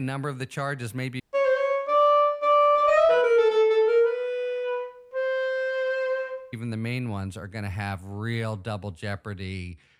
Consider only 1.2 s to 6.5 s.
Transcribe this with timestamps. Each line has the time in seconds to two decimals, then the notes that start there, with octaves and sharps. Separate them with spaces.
1.34 C#5
1.45 C5
1.57 C#5
1.88 D5
2.42 D5
2.77 D5
2.87 D#5
2.97 E5
3.09 B4
3.23 A#4
3.37 A4
3.50 A4
3.69 A4
3.87 A#4
4.05 B4
5.14 C5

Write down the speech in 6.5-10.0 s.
even the main ones, are going to have real double jeopardy